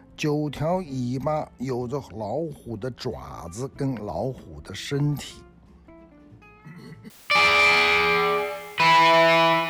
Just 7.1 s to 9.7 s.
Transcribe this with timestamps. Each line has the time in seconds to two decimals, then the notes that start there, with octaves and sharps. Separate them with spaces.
7.31 G#4 D5
8.80 E4 B4